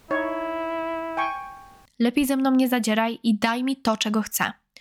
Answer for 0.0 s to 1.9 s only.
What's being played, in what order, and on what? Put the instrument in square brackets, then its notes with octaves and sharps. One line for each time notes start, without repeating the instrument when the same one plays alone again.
[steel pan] D#4 C#5 [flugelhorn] E4
[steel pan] G5 G#5 C#6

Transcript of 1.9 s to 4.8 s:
Lepiej ze mną nie zadzieraj i daj mi to, czego chcę.